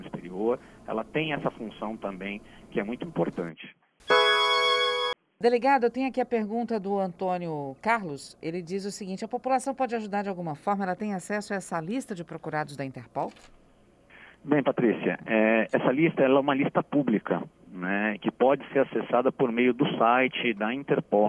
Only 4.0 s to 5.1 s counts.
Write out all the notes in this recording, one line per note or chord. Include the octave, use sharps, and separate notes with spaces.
G#4 B4 E5 C#6 G#6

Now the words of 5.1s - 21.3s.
Delegado, eu tenho aqui a pergunta do Antônio Carlos. Ele diz o seguinte: a população pode ajudar de alguma forma? Ela tem acesso a essa lista de procurados da Interpol? Bem, Patrícia, é, essa lista é uma lista pública, né, que pode ser acessada por meio do site da Interpol